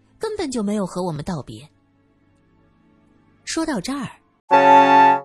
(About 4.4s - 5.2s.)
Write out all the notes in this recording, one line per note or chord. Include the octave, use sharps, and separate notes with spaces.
C#3 F#3 C#4 A5